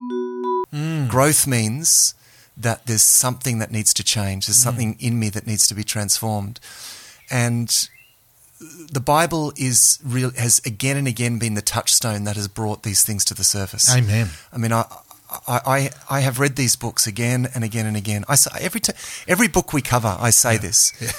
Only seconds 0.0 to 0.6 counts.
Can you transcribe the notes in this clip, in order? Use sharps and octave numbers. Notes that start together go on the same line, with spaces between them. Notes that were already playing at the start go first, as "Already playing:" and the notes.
Already playing: B3
F#4
F#4 B5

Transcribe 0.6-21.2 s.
Hmm. Growth means that there's something that needs to change. There's hmm. something in me that needs to be transformed, and the Bible is real has again and again been the touchstone that has brought these things to the surface. Amen. I mean, I, I, I, I have read these books again and again and again. I say, every t- every book we cover, I say this